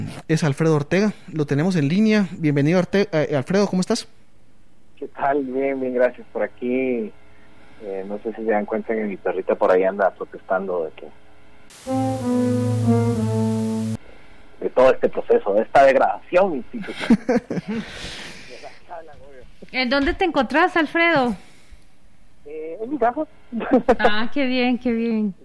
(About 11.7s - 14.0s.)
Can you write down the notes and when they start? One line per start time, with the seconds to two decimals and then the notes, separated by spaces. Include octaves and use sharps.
11.88 A2 C4
12.20 B3
12.85 A#3
13.17 A2 A3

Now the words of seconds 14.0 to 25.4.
de todo este proceso, de esta degradación institucional. ¿En dónde te encontrás, Alfredo? Eh, en mi casa. ah, qué bien, qué bien.